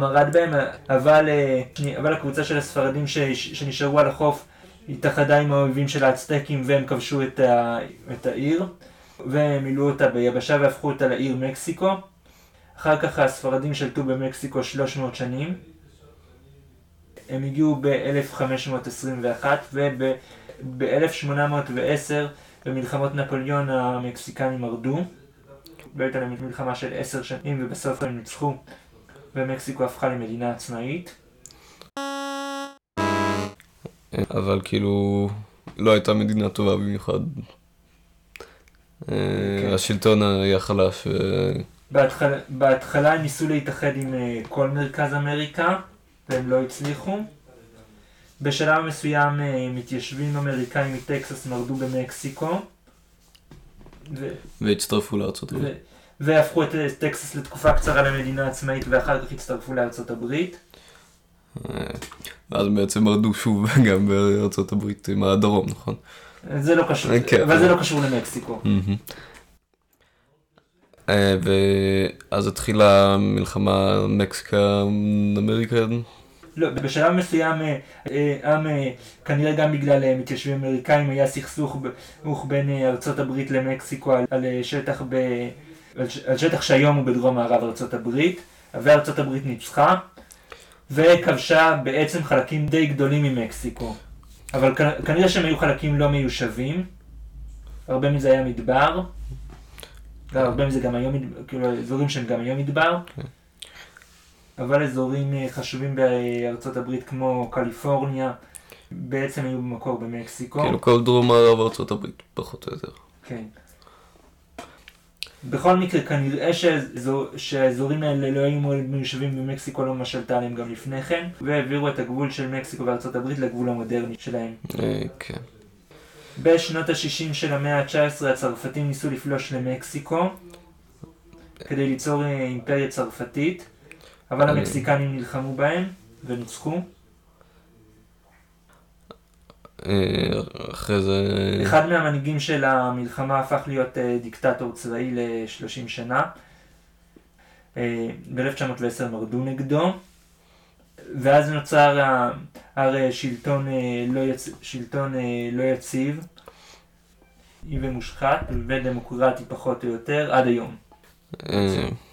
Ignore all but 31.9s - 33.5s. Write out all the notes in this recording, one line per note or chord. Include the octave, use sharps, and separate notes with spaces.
C#4
G2 G#3 E4